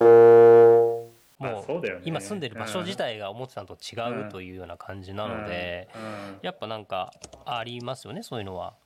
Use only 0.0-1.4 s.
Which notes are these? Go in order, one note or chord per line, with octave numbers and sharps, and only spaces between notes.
A#2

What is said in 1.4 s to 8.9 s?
もう今住んでる場所自体が思ってたのと違うというような感じなのでやっぱなんかありますよねそういうのは。